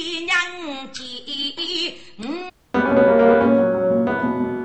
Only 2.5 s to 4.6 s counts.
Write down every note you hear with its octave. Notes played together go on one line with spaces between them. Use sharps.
G3 B3
C#4
B2
B3
G3 A#3
A#3
G3
B3
A#2 C#4
F#3
F#3
A#2
E2 B3
B2
B2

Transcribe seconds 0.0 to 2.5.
娘家。五